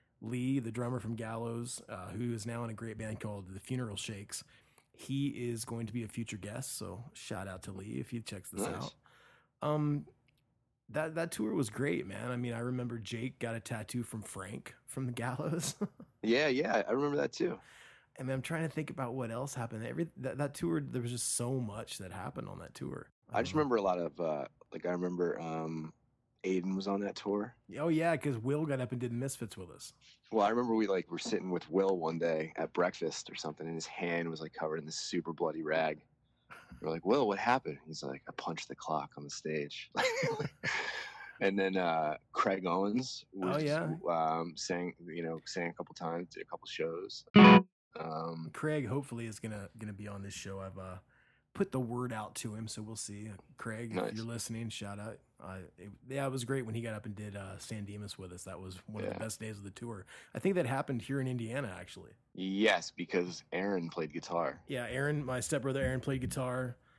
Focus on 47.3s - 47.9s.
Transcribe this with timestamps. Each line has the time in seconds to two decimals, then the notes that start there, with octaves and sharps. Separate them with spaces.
47.36 G#3
47.39 F#4
47.41 F#3
47.44 B4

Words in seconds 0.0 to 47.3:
Lee, the drummer from Gallows, uh, who is now in a great band called the Funeral Shakes. He is going to be a future guest, so shout out to Lee if he checks this Nice. out. Um, that that tour was great, man. I mean, I remember Jake got a tattoo from Frank from the Gallows. Yeah, yeah, I remember that too. I mean, I'm trying to think about what else happened. Every that, that tour, there was just so much that happened on that tour. I just Um, remember a lot of uh like I remember um Aiden was on that tour. Oh yeah, because Will got up and did Misfits with us. Well, I remember we like were sitting with Will one day at breakfast or something, and his hand was like covered in this super bloody rag. We're like, Will, what happened? He's like, I punched the clock on the stage. and then uh, Craig Owens was Oh, yeah. um, sang, you know, sang a couple times, did a couple shows.